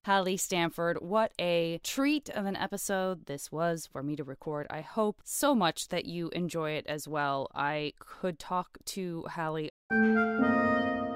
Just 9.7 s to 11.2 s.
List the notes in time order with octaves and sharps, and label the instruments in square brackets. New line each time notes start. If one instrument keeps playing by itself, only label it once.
[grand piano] A3 [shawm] G5
[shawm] F5
[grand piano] C4
[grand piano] A#3 [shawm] D#5